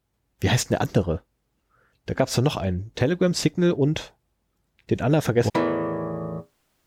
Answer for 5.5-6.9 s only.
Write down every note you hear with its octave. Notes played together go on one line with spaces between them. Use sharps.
E2 A2 D#3 E3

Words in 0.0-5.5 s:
wie heißt denn der andere? Da gab es doch noch einen. Telegram, Signal und den anderen vergessen.